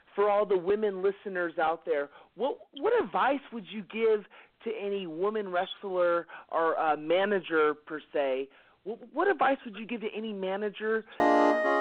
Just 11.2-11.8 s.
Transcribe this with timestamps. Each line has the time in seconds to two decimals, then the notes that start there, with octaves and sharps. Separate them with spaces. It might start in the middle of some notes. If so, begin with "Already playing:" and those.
Already playing: A#3 D4 F4 G#4 D#5
11.64 C#4 F4 G#4